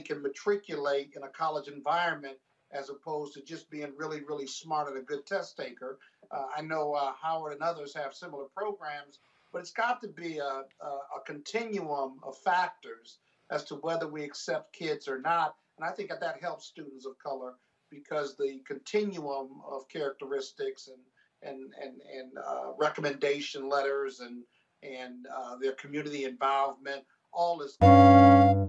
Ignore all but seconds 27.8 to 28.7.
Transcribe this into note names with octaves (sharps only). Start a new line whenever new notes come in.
G2 C#4 F5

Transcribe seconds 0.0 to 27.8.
can matriculate in a college environment as opposed to just being really, really smart and a good test taker. Uh, I know uh, Howard and others have similar programs, but it's got to be a, a, a, continuum of factors as to whether we accept kids or not. And I think that, that helps students of color because the continuum of characteristics and and and and uh, recommendation letters and and uh, their community involvement. All is